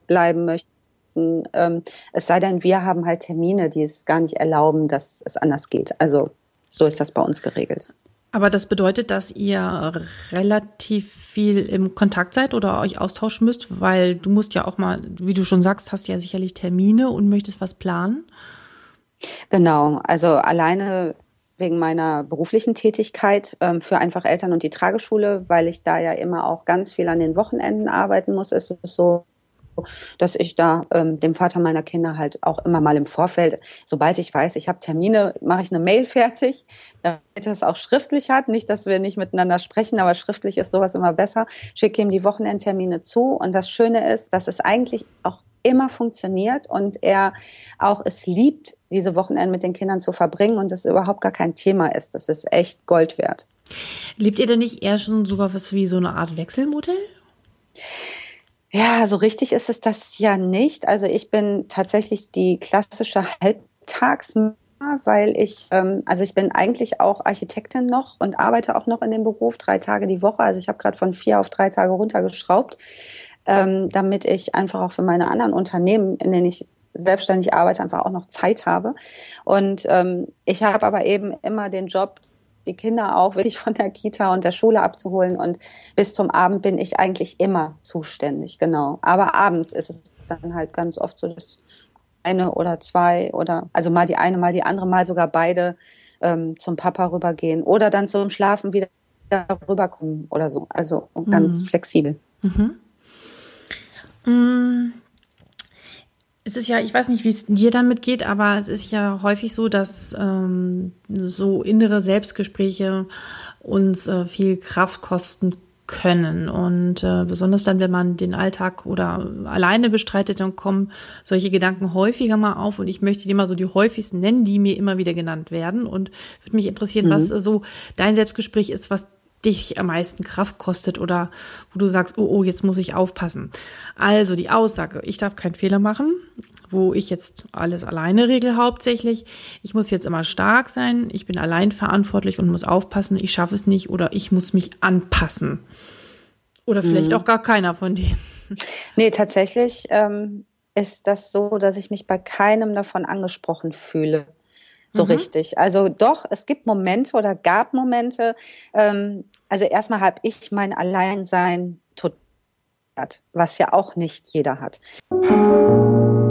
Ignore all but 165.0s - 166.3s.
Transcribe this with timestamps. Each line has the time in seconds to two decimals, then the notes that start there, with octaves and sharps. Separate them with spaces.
165.11 F#4
165.30 G#3
165.49 D4
165.67 A#2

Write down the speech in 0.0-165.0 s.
bleiben möchten. Ähm, es sei denn, wir haben halt Termine, die es gar nicht erlauben, dass es anders geht. Also so ist das bei uns geregelt. Aber das bedeutet, dass ihr relativ viel im Kontakt seid oder euch austauschen müsst, weil du musst ja auch mal, wie du schon sagst, hast ja sicherlich Termine und möchtest was planen. Genau, also alleine wegen meiner beruflichen Tätigkeit ähm, für einfach Eltern und die Trageschule, weil ich da ja immer auch ganz viel an den Wochenenden arbeiten muss, ist es so, dass ich da ähm, dem Vater meiner Kinder halt auch immer mal im Vorfeld, sobald ich weiß, ich habe Termine, mache ich eine Mail fertig, damit er es auch schriftlich hat. Nicht, dass wir nicht miteinander sprechen, aber schriftlich ist sowas immer besser. Schicke ihm die Wochenendtermine zu. Und das Schöne ist, dass es eigentlich auch immer funktioniert und er auch es liebt, diese Wochenende mit den Kindern zu verbringen und es überhaupt gar kein Thema ist. Das ist echt Gold wert. Liebt ihr denn nicht eher schon sogar was wie so eine Art Wechselmodell? Ja, so richtig ist es das ja nicht. Also ich bin tatsächlich die klassische Halbtagsmama, weil ich, ähm, also ich bin eigentlich auch Architektin noch und arbeite auch noch in dem Beruf drei Tage die Woche. Also ich habe gerade von vier auf drei Tage runtergeschraubt, ähm, damit ich einfach auch für meine anderen Unternehmen, in denen ich selbstständig arbeite, einfach auch noch Zeit habe. Und ähm, ich habe aber eben immer den Job, die Kinder auch wirklich von der Kita und der Schule abzuholen. Und bis zum Abend bin ich eigentlich immer zuständig, genau. Aber abends ist es dann halt ganz oft so, dass eine oder zwei oder also mal die eine, mal die andere, mal sogar beide ähm, zum Papa rübergehen oder dann zum Schlafen wieder rüberkommen oder so. Also ganz mhm. flexibel. Mhm. Es ist ja, ich weiß nicht, wie es dir damit geht, aber es ist ja häufig so, dass ähm, so innere Selbstgespräche uns äh, viel Kraft kosten können. Und äh, besonders dann, wenn man den Alltag oder alleine bestreitet, dann kommen solche Gedanken häufiger mal auf. Und ich möchte dir mal so die häufigsten nennen, die mir immer wieder genannt werden. Und würde mich interessieren, mhm. was so dein Selbstgespräch ist, was dich am meisten Kraft kostet oder wo du sagst, oh, oh, jetzt muss ich aufpassen. Also die Aussage, ich darf keinen Fehler machen, wo ich jetzt alles alleine regel hauptsächlich. Ich muss jetzt immer stark sein, ich bin allein verantwortlich und muss aufpassen, ich schaffe es nicht oder ich muss mich anpassen. Oder vielleicht mhm. auch gar keiner von denen. Nee, tatsächlich ähm, ist das so, dass ich mich bei keinem davon angesprochen fühle. So mhm. richtig. Also doch, es gibt Momente oder gab Momente. Ähm, also erstmal habe ich mein Alleinsein total hat, was ja auch nicht jeder hat.